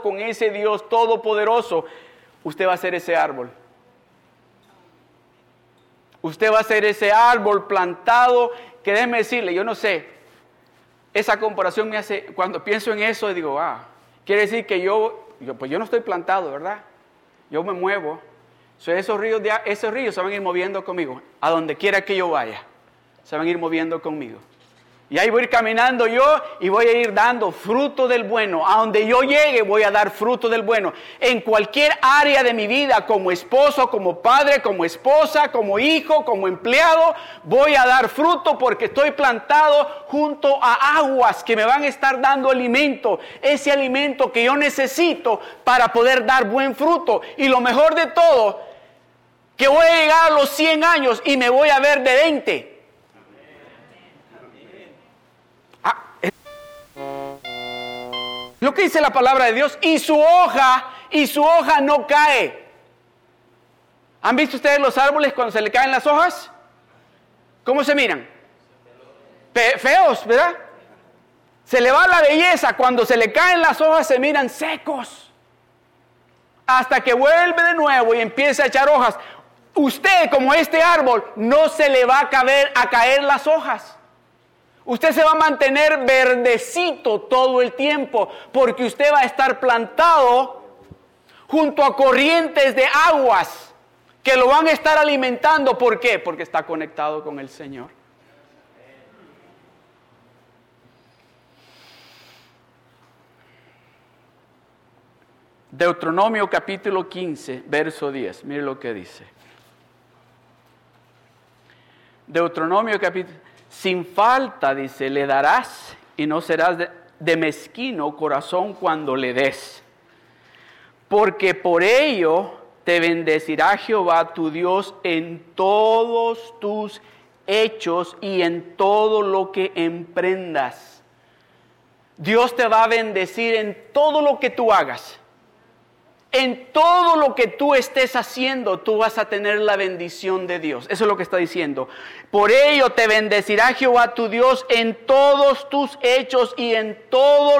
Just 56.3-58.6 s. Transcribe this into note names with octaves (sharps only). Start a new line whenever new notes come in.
D5
C#3 F4
B2 F5
C6